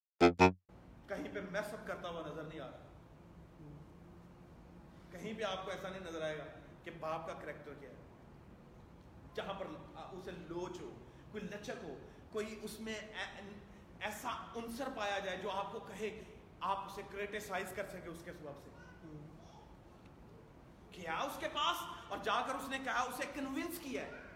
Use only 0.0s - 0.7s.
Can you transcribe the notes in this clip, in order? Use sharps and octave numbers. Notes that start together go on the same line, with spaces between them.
F2
F#2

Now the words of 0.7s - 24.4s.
کہیں پہ میس اپ کرتا ہوا نظر نہیں آ رہا۔ کہیں پہ آپ کو ایسا نہیں نظر آئے گا کہ باپ کا کریکٹر کیا ہے۔ جہاں پر اسے لوچ ہو کوئی لچک ہو کوئی اس میں ایسا انصر پایا جائے جو آپ کو کہے آپ اسے کریٹیسائز کر سکے اس کے سبب سے۔ کیا اس کے پاس؟ اور جا کر اس نے کہا اسے کنونس کیا ہے۔